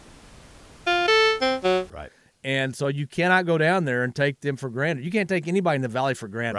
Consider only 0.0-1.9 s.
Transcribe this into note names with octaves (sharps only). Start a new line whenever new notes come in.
F4
A4
C4
F#3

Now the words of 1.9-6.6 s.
Right. And so you cannot go down there and take them for granted. You can't take anybody in the valley for granted.